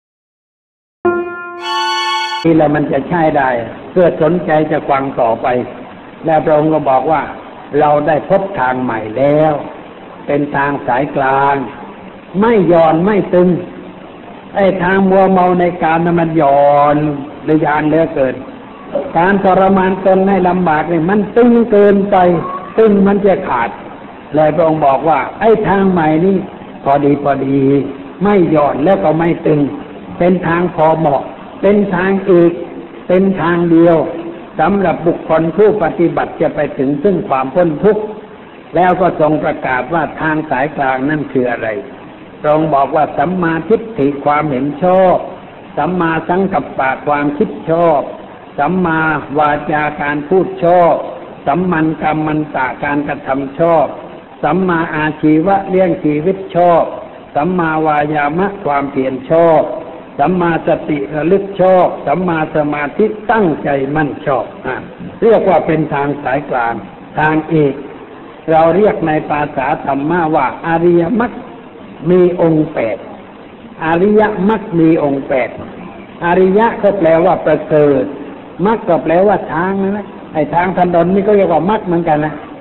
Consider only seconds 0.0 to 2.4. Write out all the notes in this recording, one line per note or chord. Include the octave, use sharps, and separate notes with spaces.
F4
A5 C#6 F#6